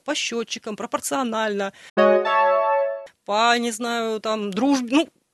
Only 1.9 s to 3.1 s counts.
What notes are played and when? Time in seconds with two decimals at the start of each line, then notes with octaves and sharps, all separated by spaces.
1.97 G#3 F#4 C#5 D#5
2.25 C#5 E5 A5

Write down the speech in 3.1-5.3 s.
по, не знаю, там, дружбе, ну,